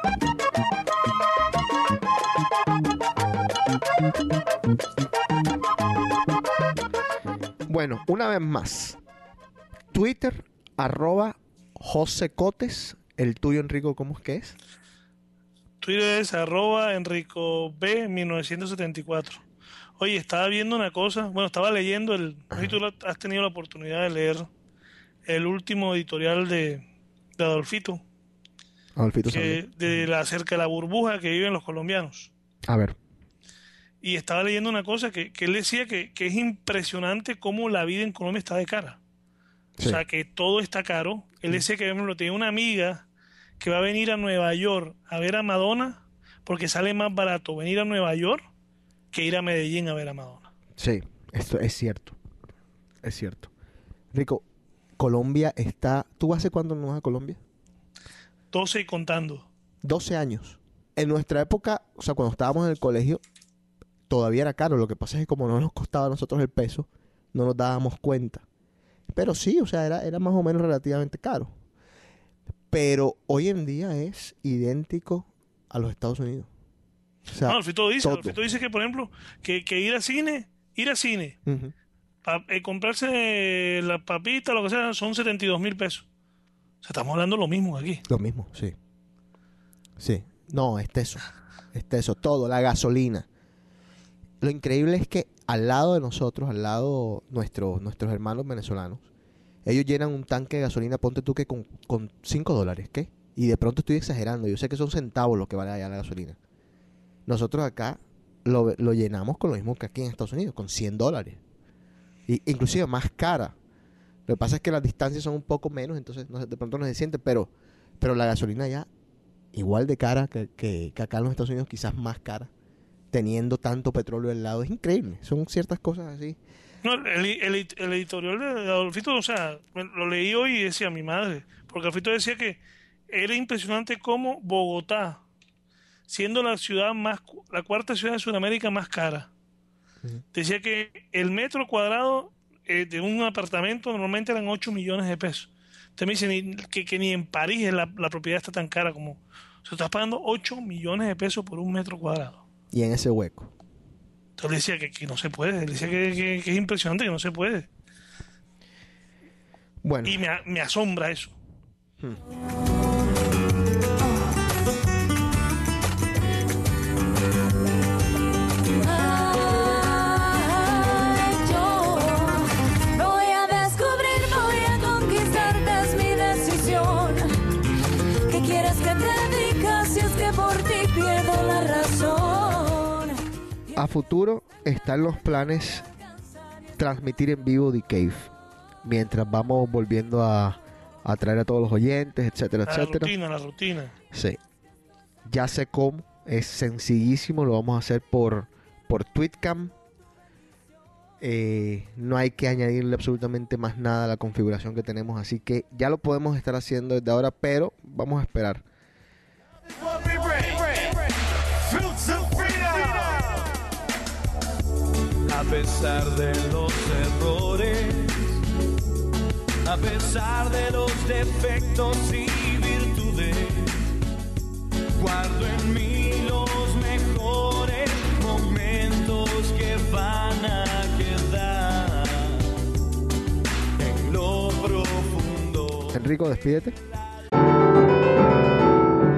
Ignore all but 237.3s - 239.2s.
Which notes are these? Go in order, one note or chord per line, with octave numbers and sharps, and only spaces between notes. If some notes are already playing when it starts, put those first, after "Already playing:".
E2 D3 F#3 A4
A4
G4
F#2 D3 F#3 G4
B4
C5
D2 C3 G3 A4
B4
B4
E2 C3 F#3 A4
D3 G3